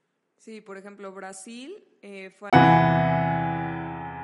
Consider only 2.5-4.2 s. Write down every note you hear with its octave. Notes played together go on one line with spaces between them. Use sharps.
E2 C3 E3 F#5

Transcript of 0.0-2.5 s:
Sí, por ejemplo, Brasil eh, fue